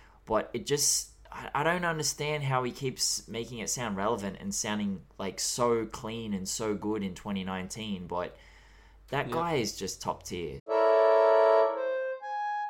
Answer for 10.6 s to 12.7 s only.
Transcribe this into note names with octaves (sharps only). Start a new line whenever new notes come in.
E4 A4 A#4 C#5 D5 E5
C5
G#5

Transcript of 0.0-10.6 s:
but it just I, I don't understand how he keeps making it sound relevant and sounding like so clean and so good in 2019. But that guy is just top tier.